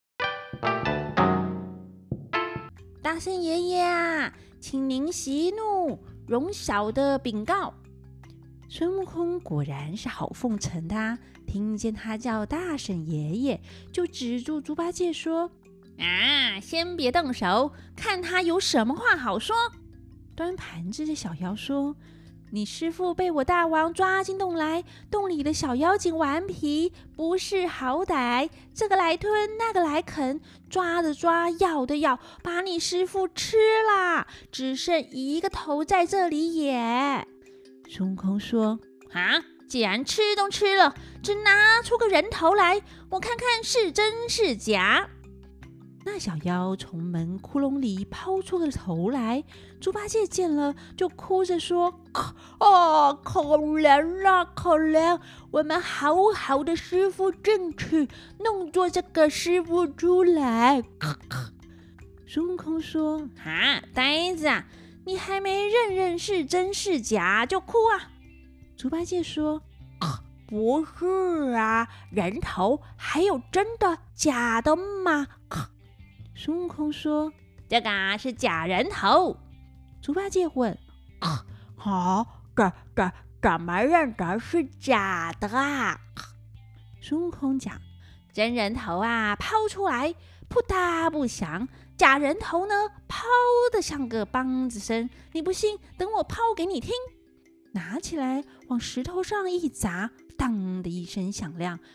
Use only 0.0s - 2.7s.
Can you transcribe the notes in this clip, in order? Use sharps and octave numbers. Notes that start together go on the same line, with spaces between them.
B4 D5 G5
A#2 A3 G4
D2 B4 A5
F#2 C3 D#3 F#3 G#3
E4 F4 A4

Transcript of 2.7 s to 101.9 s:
：“大圣爷爷啊，请您息怒，容小的禀告。”孙悟空果然是好奉承他，听见他叫大圣爷爷，就止住猪八戒说。啊，先别动手，看他有什么话好说。端盘子的小妖说：“你师傅被我大王抓进洞来，洞里的小妖精顽皮，不识好歹，这个来吞，那个来啃，抓的抓，咬的咬，把你师傅吃了，只剩一个头在这里也。”孙悟空说：“啊，既然吃都吃了，只拿出个人头来，我看看是真是假。”那小妖从门窟窿里抛出个头来，猪八戒见了就哭着说：“哦，可怜啊，可怜！我们好好的师傅进去，弄做这个师傅出来。”孙悟空说：“啊，呆子啊，你还没认认是真是假就哭啊？”猪八戒说：“不是啊，人头还有真的假的吗？”孙悟空说：“这个啊是假人头。”猪八戒问：“啊，好，这这怎么认得是假的啊？”孙悟空讲：“真人头啊，抛出来扑嗒不响；假人头呢，抛的像个梆子声。你不信，等我抛给你听。”拿起来往石头上一砸，当的一声响亮。